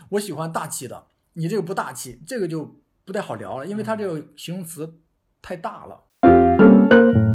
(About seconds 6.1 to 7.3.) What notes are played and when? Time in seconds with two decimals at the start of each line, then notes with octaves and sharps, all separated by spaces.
6.23 F2 C4 F4 G4 F5
6.59 G3 A#3 C4 C#4 A4 F6
6.91 A#3 A#4 C5 F#6
7.13 F#2 A2